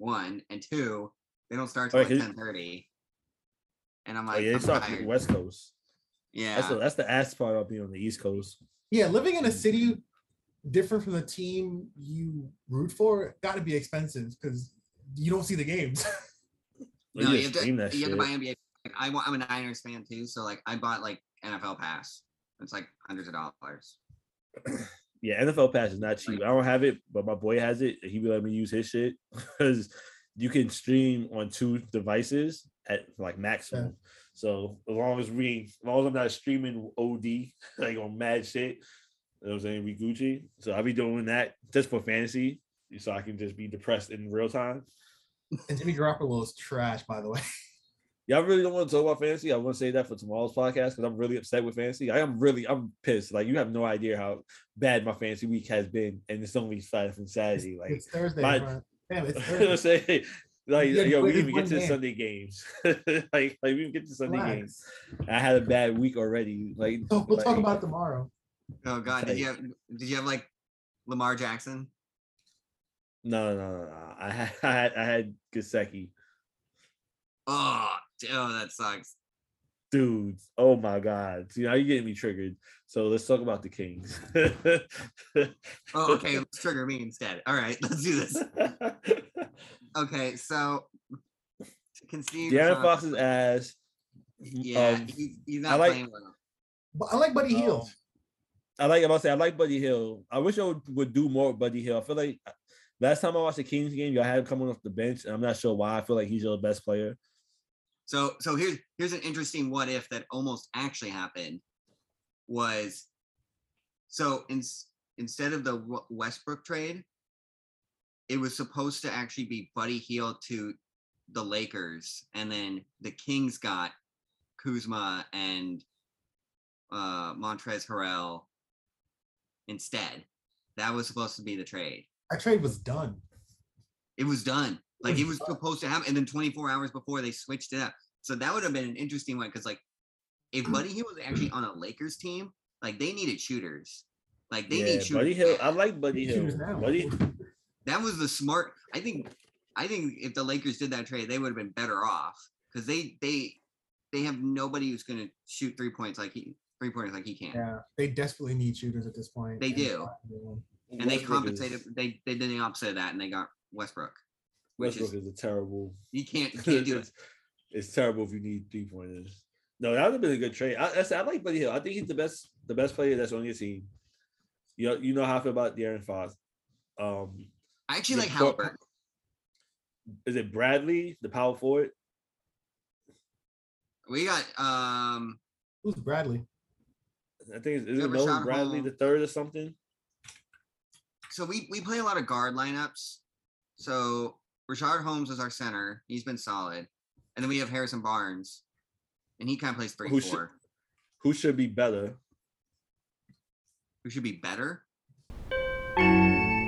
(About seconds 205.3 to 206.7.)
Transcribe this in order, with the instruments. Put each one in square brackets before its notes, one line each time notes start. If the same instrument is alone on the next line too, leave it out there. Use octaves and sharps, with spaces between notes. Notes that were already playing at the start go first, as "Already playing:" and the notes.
[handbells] C5
[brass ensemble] F#2 [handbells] E4 F#4 [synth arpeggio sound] A5 C#7 E7
[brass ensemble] A2